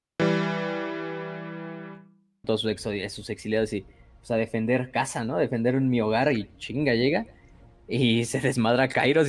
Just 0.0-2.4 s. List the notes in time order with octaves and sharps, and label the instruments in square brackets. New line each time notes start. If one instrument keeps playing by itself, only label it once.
[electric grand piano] E3 G3